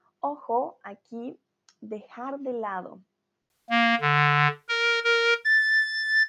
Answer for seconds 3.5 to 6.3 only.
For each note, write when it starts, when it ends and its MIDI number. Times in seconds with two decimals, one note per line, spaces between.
3.70 3.95 58
4.01 4.48 50
4.69 5.00 70
5.04 5.34 70
5.44 6.22 93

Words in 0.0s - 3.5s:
ojo, aquí dejar de lado